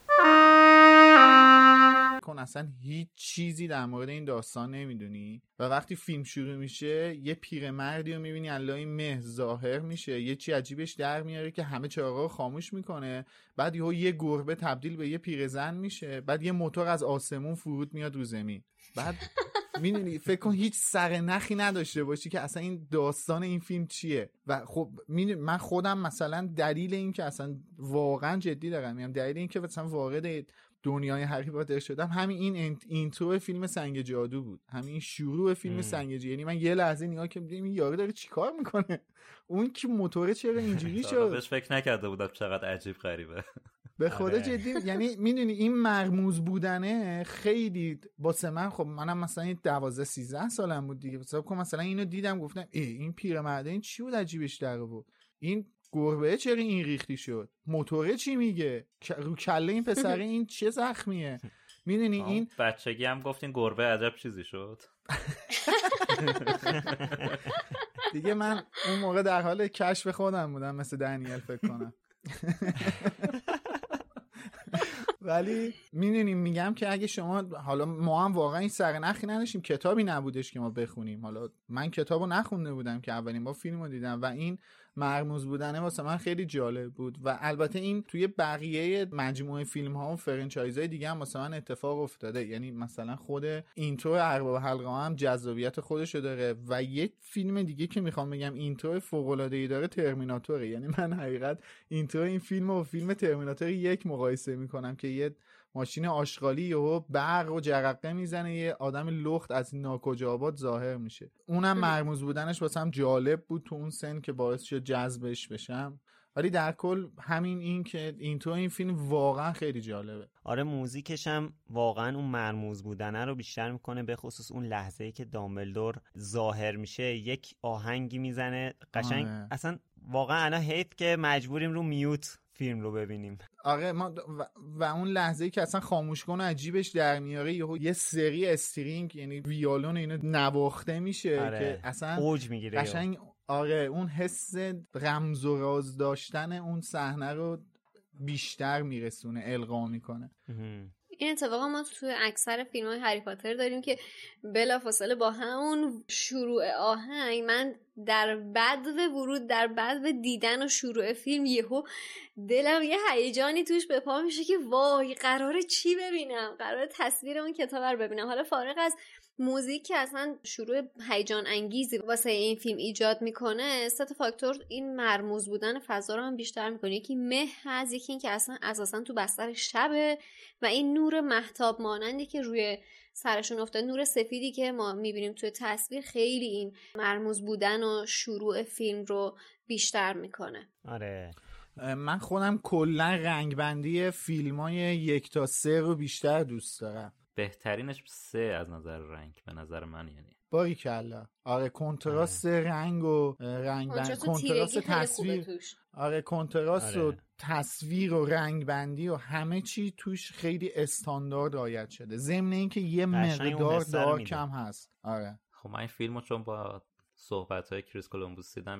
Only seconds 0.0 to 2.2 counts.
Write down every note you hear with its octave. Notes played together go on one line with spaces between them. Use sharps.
D5
F4
D#4
C4
C4